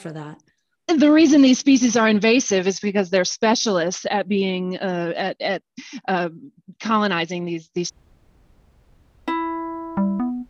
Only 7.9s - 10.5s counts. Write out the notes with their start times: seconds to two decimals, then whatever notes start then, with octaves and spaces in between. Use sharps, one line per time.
9.28 E4
9.97 G3
10.20 B3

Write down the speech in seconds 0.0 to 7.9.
for that the reason these species are invasive is because they're specialists at being uh, at, at uh, colonizing these these